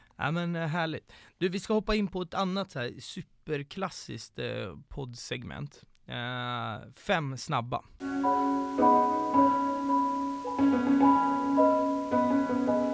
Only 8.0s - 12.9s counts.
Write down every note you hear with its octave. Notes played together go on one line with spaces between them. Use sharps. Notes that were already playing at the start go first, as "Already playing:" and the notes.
Already playing: C#4 F#4
G#4 C#5 F#5 B5
B3 D#4 G#4 C#5 F#5 B5
C#4 C#5 B5
C#5 B5
B4 G#5 B5
C#4
B3
C#4
C#4 B4 G#5 B5
B4 D#5 B5
B3 B4 D#5 B5
C#4
B3
B3 G#4 D#5 G#5 B5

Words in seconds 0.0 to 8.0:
Ja men härligt. Du vi ska hoppa in på ett annat så här superklassiskt poddsegment. fem snabba.